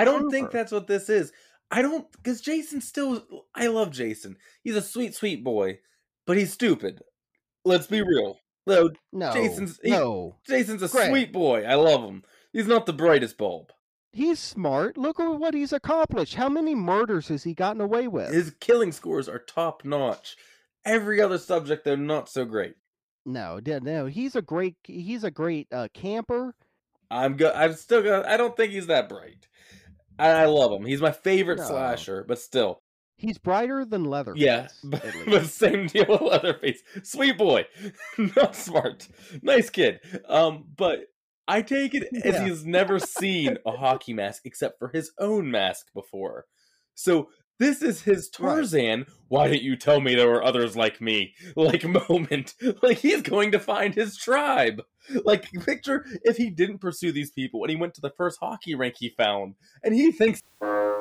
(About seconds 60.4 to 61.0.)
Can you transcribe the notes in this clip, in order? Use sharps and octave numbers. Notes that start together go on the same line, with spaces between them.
G#2